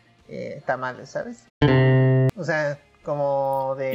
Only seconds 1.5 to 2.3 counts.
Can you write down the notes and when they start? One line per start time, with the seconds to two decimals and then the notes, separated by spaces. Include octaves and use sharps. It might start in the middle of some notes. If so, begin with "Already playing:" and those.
1.62 D3
1.68 C3